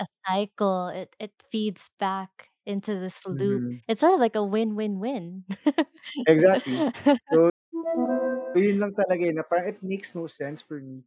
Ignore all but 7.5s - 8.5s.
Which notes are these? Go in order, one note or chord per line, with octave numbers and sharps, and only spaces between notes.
E4
E5
B3
C5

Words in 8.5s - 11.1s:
yun lang talaga eh, na parang it makes no sense for me